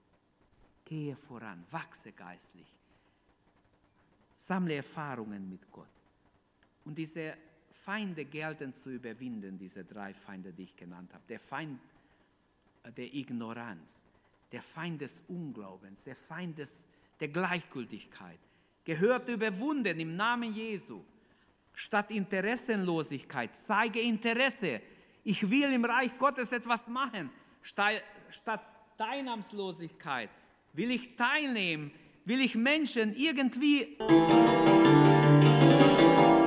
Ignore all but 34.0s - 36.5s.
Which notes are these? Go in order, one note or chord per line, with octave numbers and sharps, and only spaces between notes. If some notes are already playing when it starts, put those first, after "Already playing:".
Already playing: A3 G4
E3 E4
G3 A#3
E3
G3 A#3
D3 D4
G3 A#3
D3
G3 A#3
E3 C#4
D4
G3 A#3 C#4
E3 G4
G3 A#3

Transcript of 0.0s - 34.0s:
Gehe voran, wachse geistlich. Sammle Erfahrungen mit Gott. Und diese Feinde gelten zu überwinden, diese drei Feinde, die ich genannt habe. Der Feind der Ignoranz, der Feind des Unglaubens, der Feind des, der Gleichgültigkeit, gehört überwunden im Namen Jesu. Statt Interessenlosigkeit, zeige Interesse ich will im Reich Gottes etwas machen. Statt Teilnahmslosigkeit will ich teilnehmen, will ich Menschen irgendwie